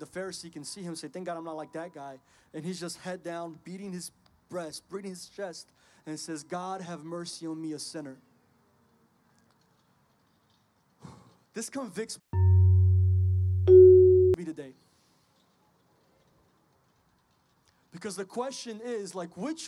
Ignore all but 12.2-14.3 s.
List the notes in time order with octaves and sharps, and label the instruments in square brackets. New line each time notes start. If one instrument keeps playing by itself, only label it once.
[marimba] F#2
F#4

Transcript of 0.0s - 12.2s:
the pharisee can see him say thank god i'm not like that guy. And he's just head down beating his breast beating his chest and says god have mercy on me a sinner. This convicts